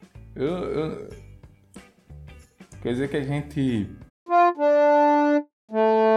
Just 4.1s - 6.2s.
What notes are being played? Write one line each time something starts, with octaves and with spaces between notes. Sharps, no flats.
F4
D4
A3